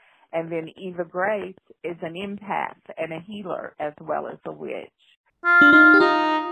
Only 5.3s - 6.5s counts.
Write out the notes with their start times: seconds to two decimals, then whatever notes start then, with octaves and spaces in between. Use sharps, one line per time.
5.45 F4
5.61 D4
5.72 D#4 F4
5.94 G4
6.00 D#4 F4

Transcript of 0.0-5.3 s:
And then Eva Grace is an empath and a healer as well as a witch.